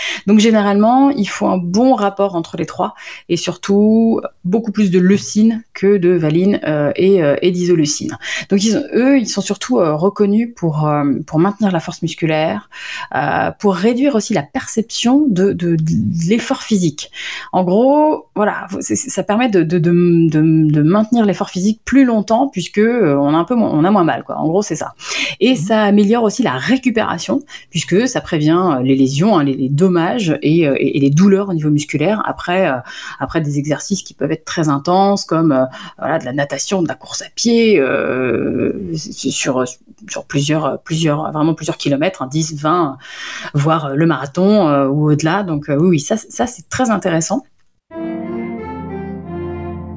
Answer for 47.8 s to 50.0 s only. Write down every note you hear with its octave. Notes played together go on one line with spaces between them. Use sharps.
G2 F3 A#3 E4
F4
E2 C3 G3 A4
G4
F2 D3 F3 A3 F4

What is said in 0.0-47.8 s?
Donc, généralement, il faut un bon rapport entre les trois et surtout beaucoup plus de leucine que de valine euh, et, euh, et d'isoleucine. Donc, ils, eux, ils sont surtout euh, reconnus pour, euh, pour maintenir la force musculaire, euh, pour réduire aussi la perception de l'effort physique. En gros, voilà, ça permet de, de, de, de maintenir l'effort physique plus longtemps puisque on a un peu moins, on a moins mal, quoi. En gros, c'est ça. Et ça améliore aussi la récupération puisque ça prévient les lésions, hein, les, les, dommages et, et, et, les douleurs au niveau musculaire après, euh, après des exercices qui peuvent être très intenses comme euh, voilà, de la natation, de la course à pied euh, sur, sur plusieurs, plusieurs, vraiment plusieurs kilomètres, hein, 10, 20, voire le marathon ou au-delà. Donc oui, oui, ça, c'est très intéressant.